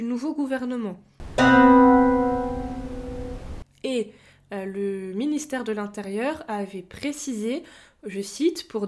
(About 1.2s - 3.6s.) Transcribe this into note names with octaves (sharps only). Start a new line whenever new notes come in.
B3 C4 B4 F#5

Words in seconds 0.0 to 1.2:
nouveau gouvernement.